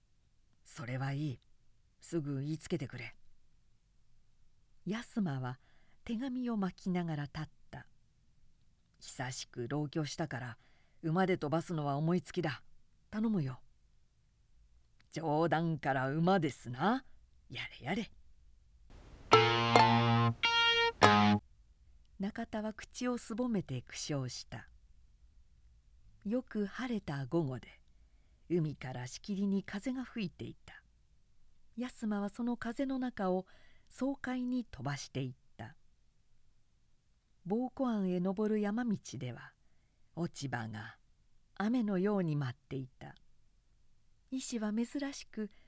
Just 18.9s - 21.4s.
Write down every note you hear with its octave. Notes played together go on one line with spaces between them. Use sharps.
A#2 A4
F5 A5
A#4
G#2 G#3 G#4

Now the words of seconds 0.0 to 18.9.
それはいい。すぐ言いつけてくれ。安間は手紙を巻きながら立った。久しく老去したから馬で飛ばすのは思いつきだ。頼むよ。冗談から馬ですな。やれやれ。